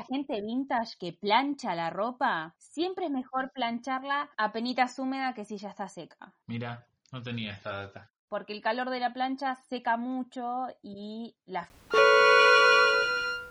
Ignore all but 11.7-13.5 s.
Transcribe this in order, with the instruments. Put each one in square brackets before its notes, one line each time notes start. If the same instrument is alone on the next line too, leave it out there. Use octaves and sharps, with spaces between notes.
[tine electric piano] A4 C#5 [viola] B4 [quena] C#6 [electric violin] F6